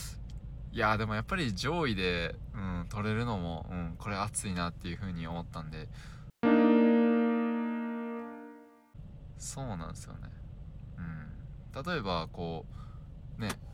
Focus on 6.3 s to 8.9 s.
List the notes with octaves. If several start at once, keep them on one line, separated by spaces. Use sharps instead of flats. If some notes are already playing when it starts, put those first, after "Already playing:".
A#3 D4 D#4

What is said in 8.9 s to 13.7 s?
そうなんですよね。うん。例えば、こう、ね、